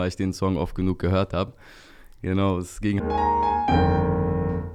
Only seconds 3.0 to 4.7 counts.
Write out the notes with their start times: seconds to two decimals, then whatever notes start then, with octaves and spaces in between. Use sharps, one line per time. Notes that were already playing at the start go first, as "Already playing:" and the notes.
Already playing: D#2 D#3 G#3
3.10 G#5
3.18 A#5
3.43 G#5
3.68 G1 F2 D#3 A#3 G5